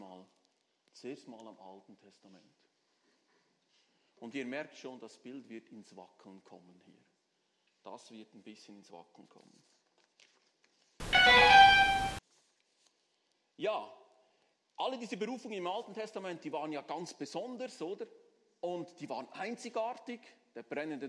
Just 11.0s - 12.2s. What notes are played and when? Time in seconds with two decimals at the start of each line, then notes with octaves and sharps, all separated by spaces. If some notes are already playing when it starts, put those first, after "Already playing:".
11.15 F#5
11.27 B4
11.39 G#5
11.50 G5